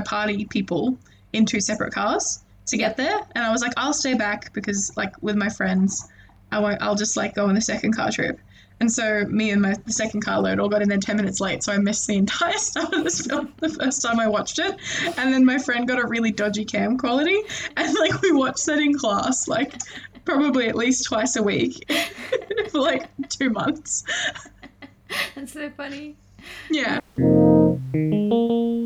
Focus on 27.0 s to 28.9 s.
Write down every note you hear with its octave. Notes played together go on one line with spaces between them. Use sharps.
F2 C3 F3 A#3 D#4
D#3
G#3
A#3
A#3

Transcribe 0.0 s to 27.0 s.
party people in two separate cars to get there. And I was like, I'll stay back because like with my friends, I won't. I'll just like go on the second car trip. And so me and my the second car load all got in there 10 minutes late, so I missed the entire start of this film the first time I watched it. And then my friend got a really dodgy cam quality, and like we watched that in class, like probably at least twice a week for like two months. That's so funny. Yeah.